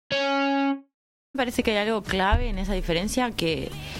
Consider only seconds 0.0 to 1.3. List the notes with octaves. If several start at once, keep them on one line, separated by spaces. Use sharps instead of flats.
C#4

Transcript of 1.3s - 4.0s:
parece que hay algo clave en esa diferencia que,